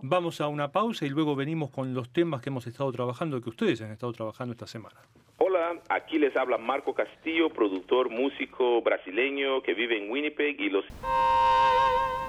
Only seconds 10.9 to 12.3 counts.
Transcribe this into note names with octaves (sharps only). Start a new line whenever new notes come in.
C5 A#5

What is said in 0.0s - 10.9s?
vamos a una pausa y luego venimos con los temas que hemos estado trabajando, que ustedes han estado trabajando esta semana. Hola, aquí les habla Marco Castillo, productor músico brasileño que vive en Winnipeg y los